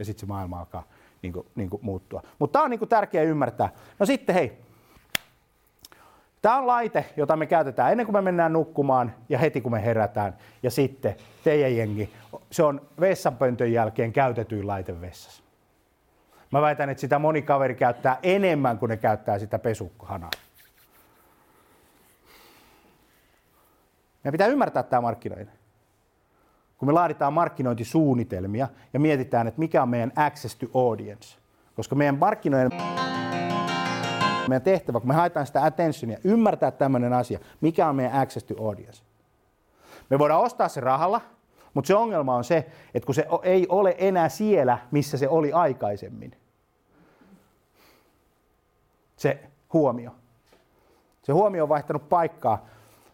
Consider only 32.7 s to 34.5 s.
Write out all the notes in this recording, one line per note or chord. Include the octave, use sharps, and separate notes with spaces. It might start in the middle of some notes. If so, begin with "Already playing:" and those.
Already playing: F3 C4 A#4
G#3
C4
A#2
F3
G#3
C4 A#4
A#2 G#4
F3 A#4
G#3 C5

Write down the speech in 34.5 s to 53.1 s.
meidän tehtävä, kun me haetaan sitä attentionia, ymmärtää tämmöinen asia, mikä on meidän access to audience. Me voidaan ostaa se rahalla, mutta se ongelma on se, että kun se ei ole enää siellä, missä se oli aikaisemmin. Se huomio. Se huomio on vaihtanut paikkaa.